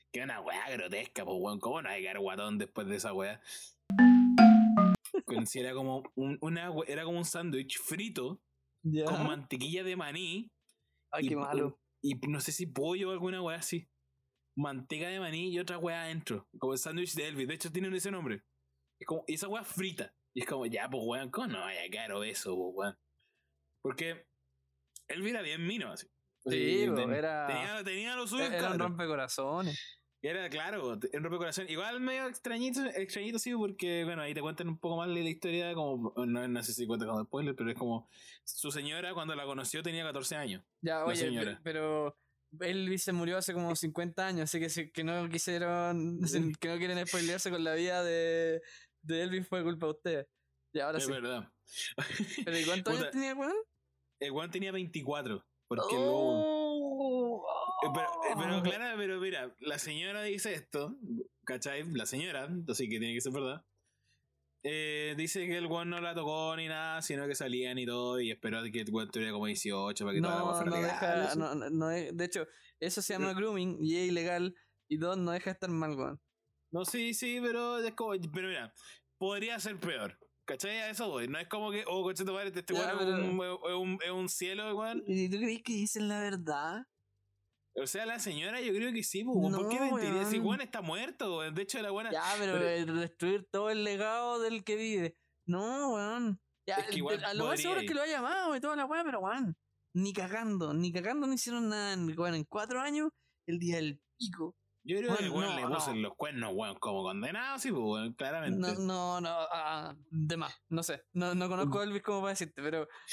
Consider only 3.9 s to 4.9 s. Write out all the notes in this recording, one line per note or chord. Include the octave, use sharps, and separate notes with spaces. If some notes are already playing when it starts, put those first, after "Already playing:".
Already playing: G3
B3
A3 F5
F#3